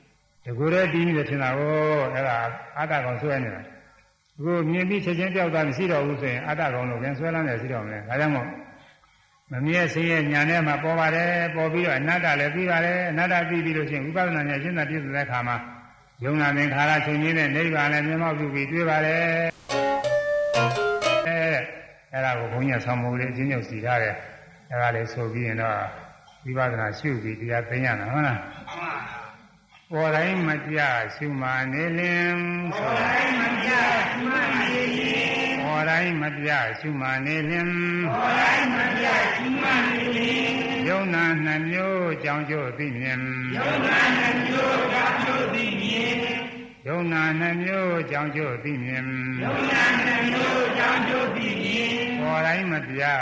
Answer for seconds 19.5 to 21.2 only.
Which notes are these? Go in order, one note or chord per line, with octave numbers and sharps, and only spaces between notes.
G#3 C#4 F#4
D5
B2 A#3 F4
G#3 F5
D#4 E4 D#5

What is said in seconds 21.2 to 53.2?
တဲ့အဲ့ဒါကိုဘုန်းကြီးဆောင်းမိုးလေးအချင်းချင်းစီထားတယ်အဲ့ဒါလေးဆိုပြီးရင်တော့ဝိပဿနာရှုပြီးတရားသိရတာဟုတ်လားမှန်ပါပေါ်တိုင်းမပြရှုမှနေလင်ပေါ်တိုင်းမပြမှန်နေရင်ပေါ်တိုင်းမပြရှုမှနေလင်ပေါ်တိုင်းမပြမှန်နေရင်ယုံနာနှမျိုးကြောင့်ကျို့သိမြင်ယုံနာနှမျိုးကတို့သည်မြင်ယုံနာနှမျိုးကြောင့်ကျို့သိမြင်ယုံနာနှမျိုးကြောင့်တို့သည်မြင်ပေါ်တိုင်းမပြ